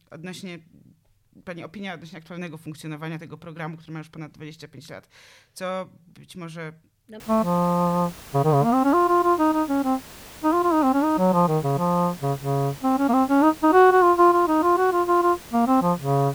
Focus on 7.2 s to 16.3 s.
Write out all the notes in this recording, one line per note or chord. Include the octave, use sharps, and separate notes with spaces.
A3
F3
C#3
D#3
C#3
A#3
C4
C#4
F4
F4
F4
D#4
D#4
C#4
C4
D#4
F4
F4
D#4
C4
C#4
D#4
F#3
F3
D#3
C#3
F3
C#3
C#3
C4
C#4
A#3
C4
C#4
D#4
D#4
F#4
F#4
F4
F4
F4
D#4
F4
F#4
F4
F4
F4
A#3
C4
F3
C#3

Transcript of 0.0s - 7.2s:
odnośnie Pani opinia odnośnie aktualnego funkcjonowania tego programu, który ma już ponad 25 lat. Co być może No